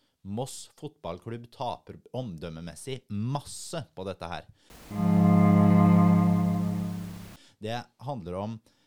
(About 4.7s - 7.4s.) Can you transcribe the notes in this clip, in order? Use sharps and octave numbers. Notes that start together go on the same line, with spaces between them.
G#2 F3